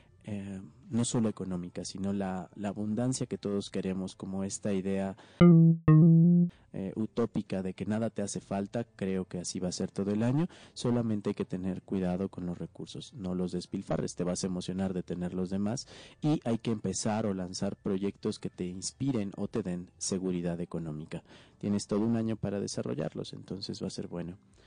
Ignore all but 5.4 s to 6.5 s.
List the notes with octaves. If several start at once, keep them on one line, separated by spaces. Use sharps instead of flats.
F3
E3
D#3
F3
E3
F3